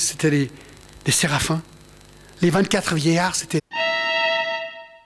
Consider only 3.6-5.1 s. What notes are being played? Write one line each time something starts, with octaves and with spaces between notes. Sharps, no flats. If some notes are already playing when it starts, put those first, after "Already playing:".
E5 A#5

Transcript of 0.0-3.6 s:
c'était les, les séraphins. Les 24 vieillards, c'était